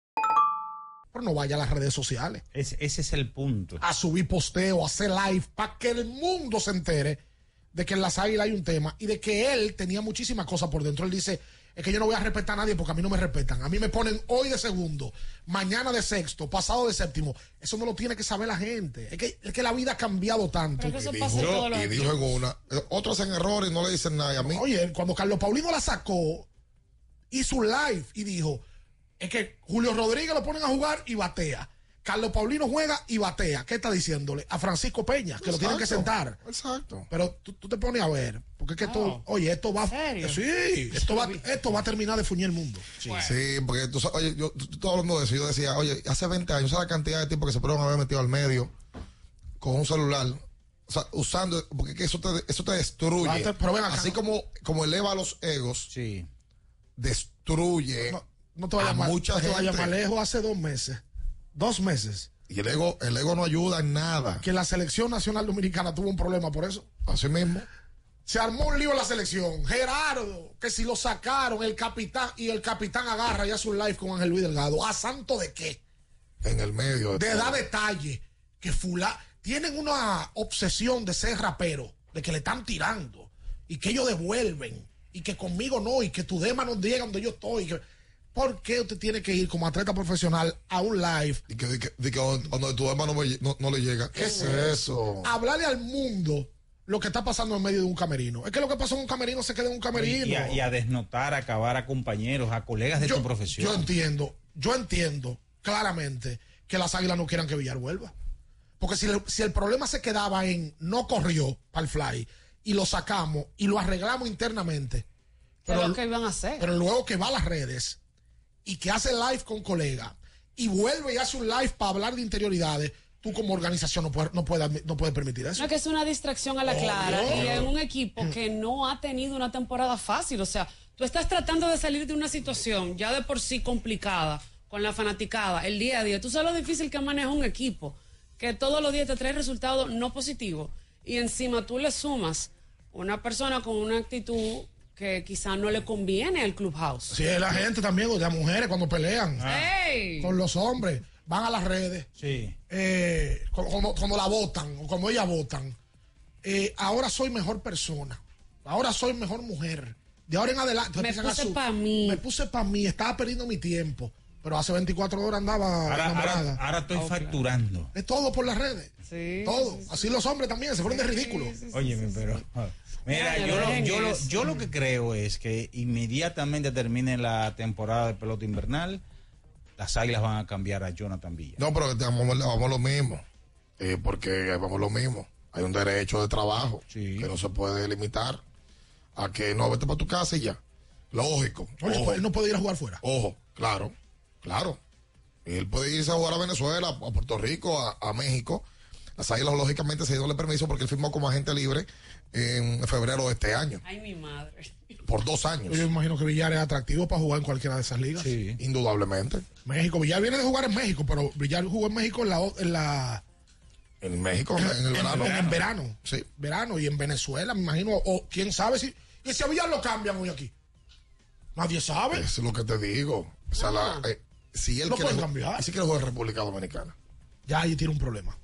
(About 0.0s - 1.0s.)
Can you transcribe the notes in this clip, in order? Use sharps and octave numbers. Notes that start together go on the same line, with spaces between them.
A5
E6
A5
D6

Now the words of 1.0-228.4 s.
Pero no vaya a las redes sociales. Es- ese es el punto. A subir posteo, a hacer live, para que el mundo se entere de que en las águilas hay un tema y de que él tenía muchísimas cosas por dentro. Él dice, es que yo no voy a respetar a nadie porque a mí no me respetan. A mí me ponen hoy de segundo, mañana de sexto, pasado de séptimo. Eso no lo tiene que saber la gente. Es que, es que la vida ha cambiado tanto. Y dijo, y dijo en una, eh, otros hacen errores y no le dicen nada. A mí, Oye, cuando Carlos Paulino la sacó, hizo un live y dijo, es que Julio Rodríguez lo ponen a jugar y batea. Carlos Paulino juega y batea. ¿Qué está diciéndole? A Francisco Peña, que lo tienen que sentar. Exacto. Pero tú, tú te pones a ver, porque es que esto, oye, esto va, serio? sí, esto va, esto va a terminar de fuñir el mundo. Sí, porque tú sabes, oye, yo, tú, tú hablando de eso. Yo decía, oye, hace 20 años, ¿sabes la cantidad de tiempo que se pudieron haber metido al medio con un celular? O sea, usando, porque es que eso te, eso te destruye. Ah, te- pero ven acá, Así como, como eleva los egos, sí. destruye No te vayas a mal, mucha no te vayas lejos, hace dos meses, dos meses, Y el ego, el ego no ayuda en nada. que la selección nacional dominicana tuvo un problema por eso. Así mismo. Se armó un lío en la selección. Gerardo, que si lo sacaron, el capitán, y el capitán agarra ya su live con Ángel Luis Delgado. ¿A santo de qué? En el medio. De todo. dar detalle. Que fula, tienen una obsesión de ser rapero, de que le están tirando, y que ellos devuelven, y que conmigo no, y que tu dema no llega donde yo estoy. y que- ¿Por qué usted tiene que ir como atleta profesional a un live? Y que, de que, de que donde donde tu hermano no, me- no- no le llega. ¿Qué es eso? Hablarle al mundo lo que está pasando en medio de un camerino. Es que lo que pasa en un camerino se queda en un camerino. Y a, y a desnotar, a acabar a compañeros, a colegas de tu profesión. Yo entiendo, yo entiendo claramente que las águilas no quieran que Villar vuelva. Porque si, le- si el problema se quedaba en no corrió para el fly y lo sacamos y lo arreglamos internamente, ¿Qué es lo que iban a hacer? pero luego que va a las redes y que hace live con colegas y vuelve y hace un live para hablar de interioridades, tú como organización no puedes no puedes, no puedes permitir eso. No, que es una distracción a la clara y en un equipo que no ha tenido una temporada fácil. O sea, tú estás tratando de salir de una situación ya de por sí complicada con la fanaticada, el día a día. Tú sabes lo difícil que maneja un equipo, que todos los días te trae resultados no positivos y encima tú le sumas una persona con una actitud que quizá no le conviene al clubhouse. Si es la gente también, o las mujeres cuando pelean ¡Ey! con los hombres, van a las redes. Sí. eh, cuando la votan o cuando ella votan, eh, ahora soy mejor persona, ahora soy mejor mujer. De ahora en adelante. Me puse su- pa' mí. Me puse para mí, estaba perdiendo mi tiempo. Pero hace 24 horas andaba Ahora, enamorada. ahora, ahora estoy facturando. Es todo por las redes. Todo. Así los hombres también se fueron de ridículo. Óyeme, pero. Mira, Oye, yo lo, yo, lo, yo lo que creo es que inmediatamente termine la temporada de pelota invernal, las águilas van a cambiar a Jonathan Villa. No, pero vamos, vamos lo mismo. Eh, porque vamos lo mismo. Hay un derecho de trabajo que no se puede limitar a que no vete para tu casa y ya. Lógico. Oye, Ojo. pues él no puede ir a jugar fuera. Ojo, claro, claro. Él puede irse a jugar a Venezuela, a Puerto Rico, a, a México. Las Águilas, lógicamente, se dio el permiso porque él firmó como agente libre en febrero de este año, Ay, mi madre. por dos años. Yo imagino que Villar es atractivo para jugar en cualquiera de esas ligas. Sí. Indudablemente. México, Villar viene de jugar en México, pero Villar jugó en México en la, en la En México, en el verano. En, verano. Sí. Verano y en Venezuela, me imagino. O quién sabe si. Y si a Villar lo cambian hoy aquí. Nadie sabe. Eso es lo que te digo. O sea, la- eh, si él Lo quiere, cambiar. si quiere jugar en República Dominicana. Ya ahí tiene un problema.